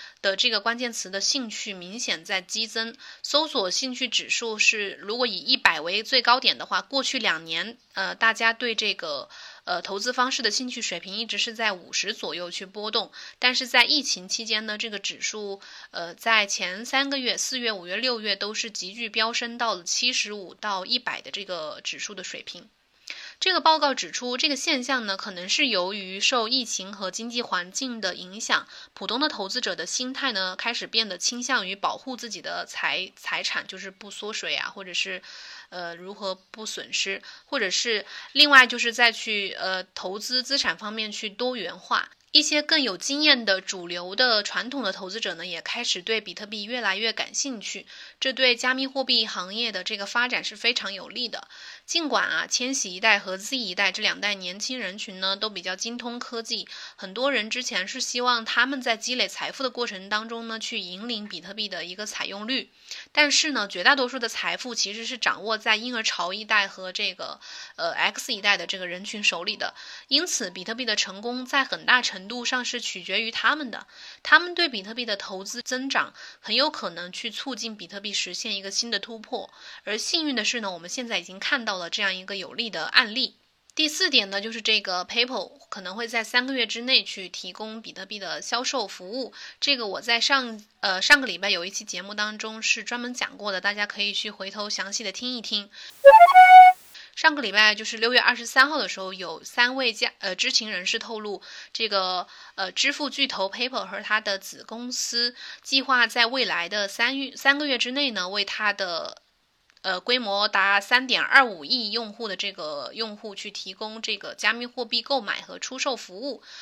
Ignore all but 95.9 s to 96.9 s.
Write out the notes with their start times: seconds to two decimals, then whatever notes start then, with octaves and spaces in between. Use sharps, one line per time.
96.04 C#5
96.11 A5
96.18 F5
96.26 C#6
96.33 F#5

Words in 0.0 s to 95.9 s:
的这个关键词的兴趣明显在激增。搜索兴趣指数是，如果以一百为最高点的话，过去两年，呃，大家对这个。呃，投资方式的兴趣水平一直是在五十左右去波动，但是在疫情期间呢，这个指数呃在前三个月，四月、五月、六月都是急剧飙升到了七十五到一百的这个指数的水平。这个报告指出，这个现象呢，可能是由于受疫情和经济环境的影响，普通的投资者的心态呢开始变得倾向于保护自己的财财产，就是不缩水啊，或者是。呃，如何不损失，或者是另外就是再去呃投资资产方面去多元化。一些更有经验的主流的传统的投资者呢，也开始对比特币越来越感兴趣，这对加密货币行业的这个发展是非常有利的。尽管啊，千禧一代和 Z 一代这两代年轻人群呢，都比较精通科技，很多人之前是希望他们在积累财富的过程当中呢，去引领比特币的一个采用率。但是呢，绝大多数的财富其实是掌握在婴儿潮一代和这个 呃 X 一代的这个人群手里的，因此比特币的成功在很大程度上是取决于他们的。他们对比特币的投资增长很有可能去促进比特币实现一个新的突破。而幸运的是呢，我们现在已经看到了这样一个有利的案例。第四点呢，就是这个 PayPal 可能会在三个月之内去提供比特币的销售服务。这个我在上呃上个礼拜有一期节目当中是专门讲过的，大家可以去回头详细的听一听。